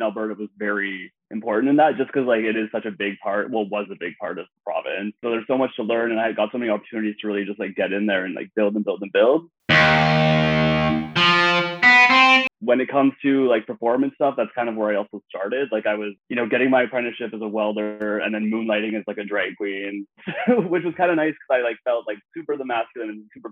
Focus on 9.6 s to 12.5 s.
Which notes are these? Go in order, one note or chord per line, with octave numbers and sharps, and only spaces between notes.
D#2
F3
B3
C4